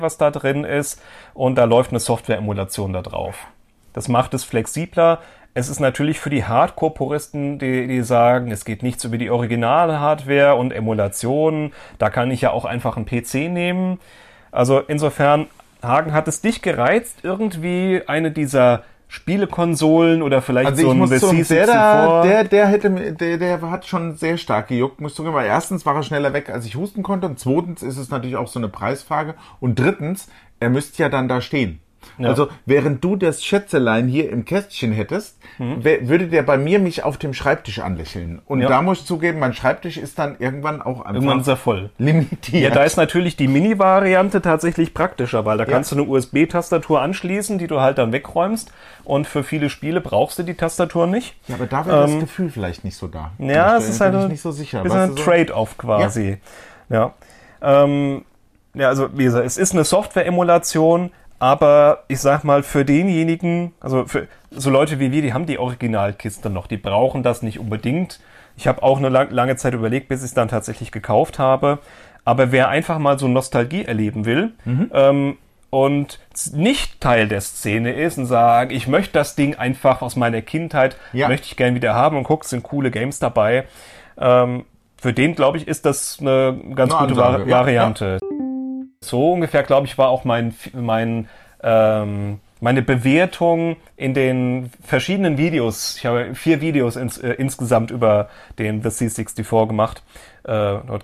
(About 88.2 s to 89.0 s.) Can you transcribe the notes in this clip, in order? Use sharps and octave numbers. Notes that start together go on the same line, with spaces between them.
G4
D4
C4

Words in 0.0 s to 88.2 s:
was da drin ist. Und da läuft eine Software-Emulation da drauf. Das macht es flexibler. Es ist natürlich für die Hardcore-Puristen, die, die sagen, es geht nichts über die originale Hardware und Emulation. Da kann ich ja auch einfach einen PC nehmen. Also insofern, Hagen, hat es dich gereizt, irgendwie eine dieser Spielekonsolen oder vielleicht Also so ein The zum, C64? der, da, der, der hätte, der, der hat schon sehr stark gejuckt, muss zugeben, weil erstens war er schneller weg, als ich husten konnte und zweitens ist es natürlich auch so eine Preisfrage und drittens, er müsste ja dann da stehen. Also während du das Schätzelein hier im Kästchen hättest, wär- würde der bei mir mich auf dem Schreibtisch anlächeln. Und Mhm. Ja. da muss ich zugeben, mein Schreibtisch ist dann irgendwann auch einfach Irgendwann ist er voll. limitiert. Ja, da ist natürlich die Mini-Variante tatsächlich praktischer, weil da kannst du eine USB-Tastatur anschließen, die du halt dann wegräumst. Und für viele Spiele brauchst du die Tastatur nicht. Ja, aber da wäre das Gefühl vielleicht nicht so da. Ähm, Ja, es ist halt nicht so sicher. ist ein? Trade-off quasi. Ja. Ähm, ja, also wie gesagt, es ist eine Software-Emulation, aber ich sag mal, für denjenigen, also für so Leute wie wir, die haben die Originalkiste noch, die brauchen das nicht unbedingt. Ich habe auch eine lang, lange Zeit überlegt, bis ich es dann tatsächlich gekauft habe. Aber wer einfach mal so Nostalgie erleben will, ähm, und nicht Teil der Szene ist und sagt, ich möchte das Ding einfach aus meiner Kindheit, Ja. möchte ich gern wieder haben und guck, sind coole Games dabei. Ähm, für den, glaube ich, ist das eine ganz Eine gute Vari ja, Variante.